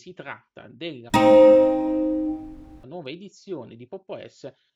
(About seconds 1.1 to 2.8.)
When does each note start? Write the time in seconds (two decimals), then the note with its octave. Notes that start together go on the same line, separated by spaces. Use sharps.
1.14 C4 D#4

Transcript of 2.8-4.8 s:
nuova edizione di PopOS